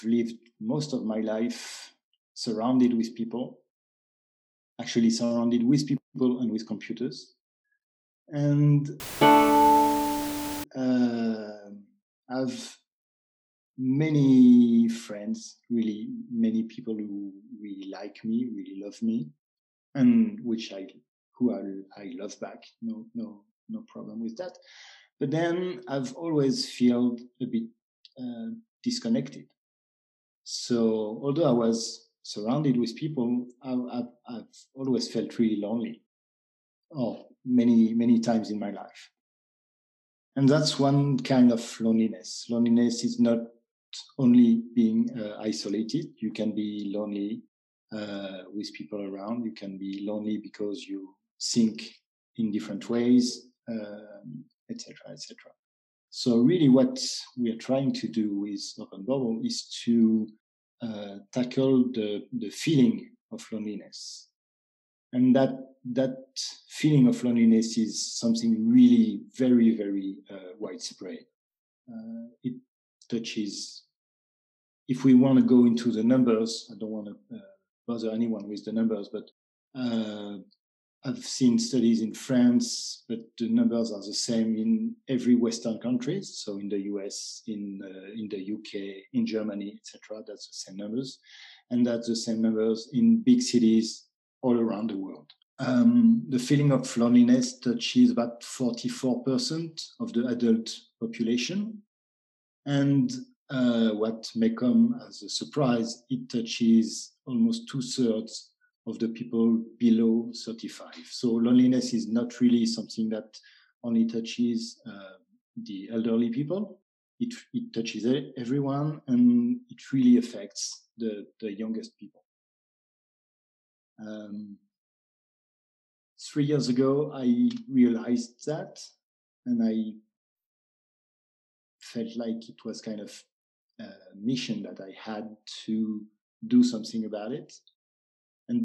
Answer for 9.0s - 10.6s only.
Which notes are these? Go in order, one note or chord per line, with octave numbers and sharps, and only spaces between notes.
A3 D4 F#5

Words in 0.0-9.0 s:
lived most of my life surrounded with people, actually surrounded with people and with computers. And